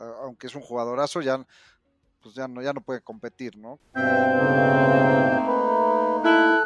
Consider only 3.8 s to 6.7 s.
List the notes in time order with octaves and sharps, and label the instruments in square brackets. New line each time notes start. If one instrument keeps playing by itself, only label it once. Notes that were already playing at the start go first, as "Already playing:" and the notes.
[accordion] G2 B2 G6 [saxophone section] C4 [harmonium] E5 G5
[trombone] C#3 [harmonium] A3 A#3 D#4
[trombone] A#4 [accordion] B4
[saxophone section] E4 [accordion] A4 F#6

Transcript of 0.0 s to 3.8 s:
aunque es un jugadorazo, ya, pues ya no, ya no puede competir, ¿no?